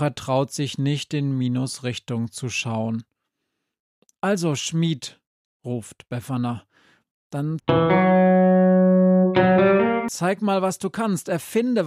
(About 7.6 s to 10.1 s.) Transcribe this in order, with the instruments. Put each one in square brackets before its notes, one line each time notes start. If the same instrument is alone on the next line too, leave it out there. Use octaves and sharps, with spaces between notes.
[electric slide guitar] E3
F#3
F#3
G3
A#3